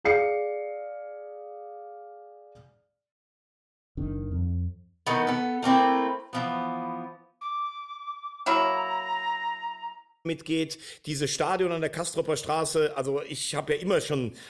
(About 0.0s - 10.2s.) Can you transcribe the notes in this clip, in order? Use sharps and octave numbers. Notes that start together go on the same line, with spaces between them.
G#4 D5 F5 C7 C#7
F#1 D#3 D4
F2
D#3 E3 A3 B3
B3 A4
A3 A#3 C4 E4
E3 F3 B3
D6
F#3 A#3 E4 A#5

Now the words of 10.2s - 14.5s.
mitgeht. Dieses Stadion an der Kastropper Straße. Also ich habe ja immer schon